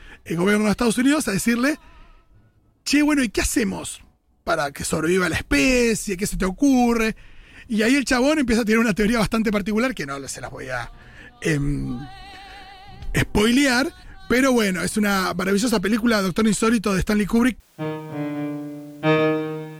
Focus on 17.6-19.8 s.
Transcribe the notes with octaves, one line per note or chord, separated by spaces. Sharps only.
D#3
D3
D#3